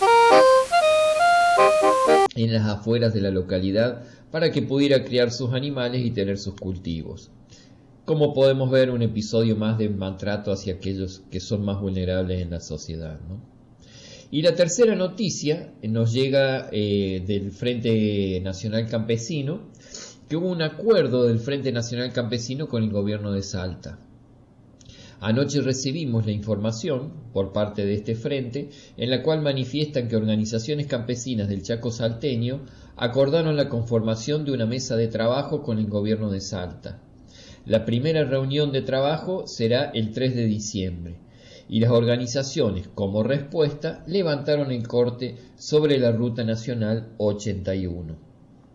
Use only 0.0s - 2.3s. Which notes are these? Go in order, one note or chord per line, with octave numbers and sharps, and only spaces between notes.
G4
A#4
D#4 G4 C5
F5
D#5
D#5
F5
G4 C5 D#5
D#4 G4 C5
A#3 D#4 G4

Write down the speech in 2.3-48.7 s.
en las afueras de la localidad para que pudiera criar sus animales y tener sus cultivos. Como podemos ver, un episodio más de maltrato hacia aquellos que son más vulnerables en la sociedad. Y la tercera noticia nos llega eh, del Frente Nacional Campesino, que hubo un acuerdo del Frente Nacional Campesino con el gobierno de Salta. Anoche recibimos la información por parte de este frente en la cual manifiestan que organizaciones campesinas del Chaco salteño acordaron la conformación de una mesa de trabajo con el gobierno de Salta. La primera reunión de trabajo será el 3 de diciembre y las organizaciones, como respuesta, levantaron el corte sobre la Ruta Nacional 81.